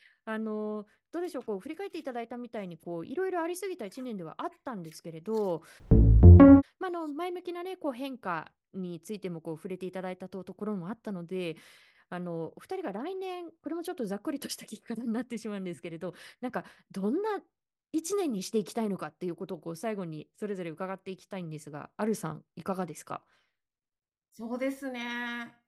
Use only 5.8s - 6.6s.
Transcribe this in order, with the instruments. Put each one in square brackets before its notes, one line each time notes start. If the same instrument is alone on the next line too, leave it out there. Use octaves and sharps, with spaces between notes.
[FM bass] A1
F2
C#4